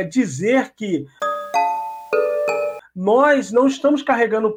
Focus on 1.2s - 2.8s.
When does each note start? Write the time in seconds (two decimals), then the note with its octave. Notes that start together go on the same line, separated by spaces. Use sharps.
1.22 D5 D#6
1.54 F5 A5
2.13 A4 B4 D5
2.48 A#4 G#5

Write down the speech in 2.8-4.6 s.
nós não estamos carregando